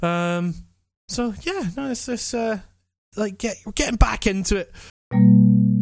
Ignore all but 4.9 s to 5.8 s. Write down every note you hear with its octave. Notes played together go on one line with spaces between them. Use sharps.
B2 G3 A#3